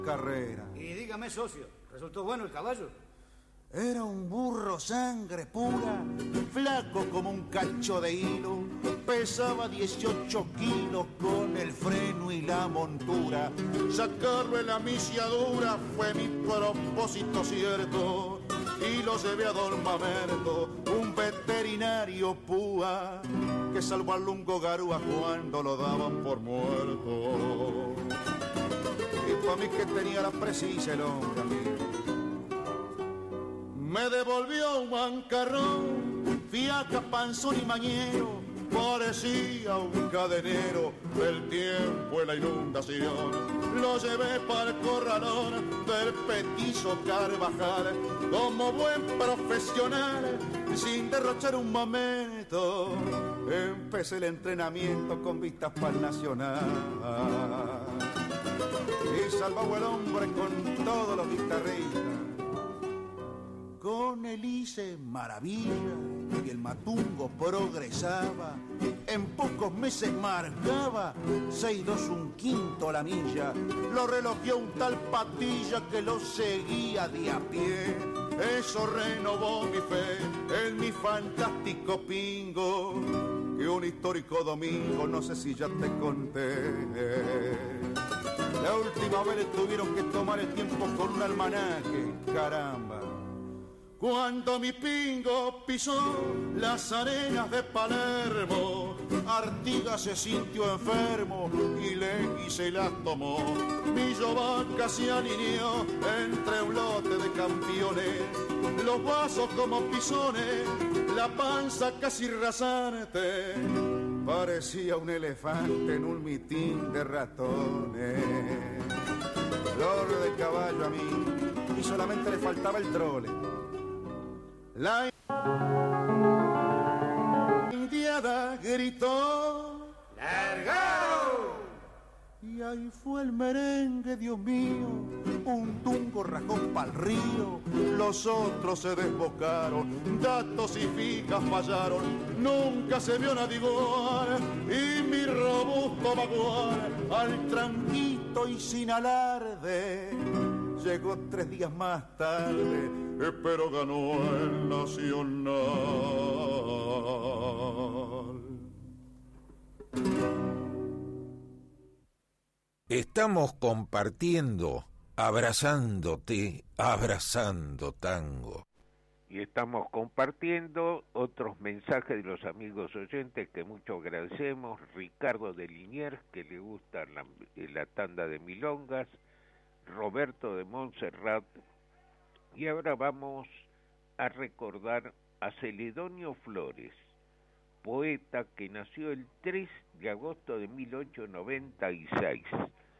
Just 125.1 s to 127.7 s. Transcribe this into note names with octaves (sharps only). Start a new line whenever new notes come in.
C#4
C#3
F#4
C#4
G#4
A3
G#4
F4
D4
D3
D3
D3
A3
C#4
G#4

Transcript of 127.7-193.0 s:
indiada gritó, ¡Largado! Y ahí fue el merengue, Dios mío, un tungo rajón pa'l río, los otros se desbocaron, datos y fijas fallaron, nunca se vio nadie igual, y mi robusto bagual, al tranquito y sin alarde, llegó tres días más tarde, pero ganó el Nacional. Estamos compartiendo, abrazándote, abrazando tango. Y estamos compartiendo otros mensajes de los amigos oyentes que mucho agradecemos. Ricardo de Liniers, que le gusta la, tanda de milongas. Roberto de Montserrat. Y ahora vamos a recordar a Celedonio Flores, poeta que nació el 3 de agosto de 1896.